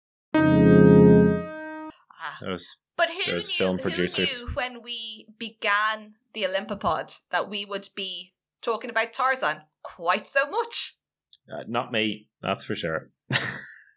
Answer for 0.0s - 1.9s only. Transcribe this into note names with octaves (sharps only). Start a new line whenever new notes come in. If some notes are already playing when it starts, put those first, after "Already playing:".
F2 C#3 F3 G#3 D#4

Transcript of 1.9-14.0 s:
ah. Those But who Those knew, film who producers. knew when we began the Olympopod that we would be talking about Tarzan quite so much? uh, not me, that's for sure.